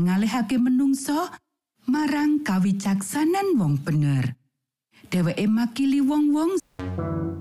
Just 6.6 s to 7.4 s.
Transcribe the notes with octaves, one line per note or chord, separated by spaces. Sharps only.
F#2
D2 E3